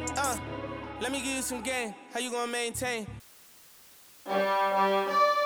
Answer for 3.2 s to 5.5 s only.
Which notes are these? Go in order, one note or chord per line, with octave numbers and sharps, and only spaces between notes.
G3
G3
D5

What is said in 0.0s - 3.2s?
Uh, let me give you some game. How you gonna maintain?